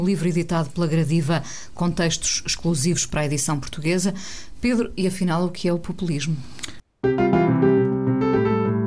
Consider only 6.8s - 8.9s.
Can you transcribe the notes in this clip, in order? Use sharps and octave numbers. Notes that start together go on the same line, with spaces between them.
C3 G4
G3 F4
E3 F4
C3
G3 G4
C3
G3
C3
G3 A4
A2 G4
A4
G3
A2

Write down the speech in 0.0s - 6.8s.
livro editado pela Gradiva, com textos exclusivos para a edição portuguesa. Pedro, e afinal, o que é o populismo?